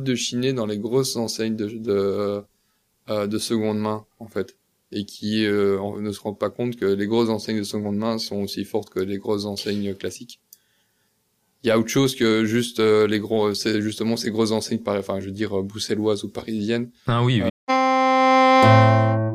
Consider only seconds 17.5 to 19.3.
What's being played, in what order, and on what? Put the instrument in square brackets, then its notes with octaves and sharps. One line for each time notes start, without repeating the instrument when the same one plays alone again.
[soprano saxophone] C4
[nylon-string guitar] A2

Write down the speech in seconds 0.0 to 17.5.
de chiner dans les grosses enseignes de de, euh, de seconde main en fait, et qui euh, ne se rendent pas compte que les grosses enseignes de seconde main sont aussi fortes que les grosses enseignes classiques. Il y a autre chose que juste euh, les gros, c'est justement ces grosses enseignes, par, enfin je veux dire euh, bruxelloises ou parisiennes Ah oui, oui.